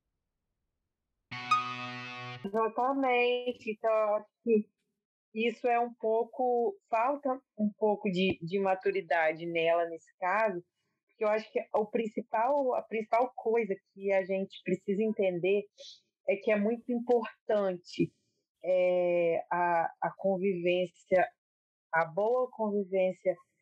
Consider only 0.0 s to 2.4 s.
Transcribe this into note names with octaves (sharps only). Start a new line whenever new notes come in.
B2 F#4
D#6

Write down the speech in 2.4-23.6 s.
Exatamente. Então, acho que isso é um pouco. Falta um pouco de, de maturidade nela nesse caso, porque eu acho que o principal, a principal coisa que a gente precisa entender é que é muito importante é, a, a convivência, a boa convivência